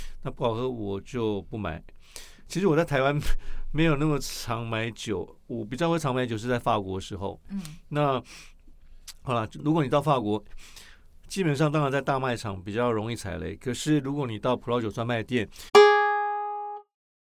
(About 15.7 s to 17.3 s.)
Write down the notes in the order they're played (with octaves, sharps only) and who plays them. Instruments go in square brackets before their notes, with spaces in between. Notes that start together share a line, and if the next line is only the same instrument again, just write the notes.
[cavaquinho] G#4 D6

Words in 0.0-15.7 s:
那不好喝我就不买。其实我在台湾没有那么常买酒，我比较会常买酒是在法国的时候。嗯，那好了，如果你到法国，基本上当然在大卖场比较容易踩雷，可是如果你到葡萄酒专卖店，